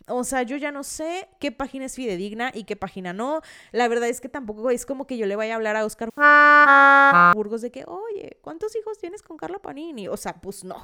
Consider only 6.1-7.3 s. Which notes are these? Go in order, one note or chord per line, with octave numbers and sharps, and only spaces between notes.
D4
C#4
F3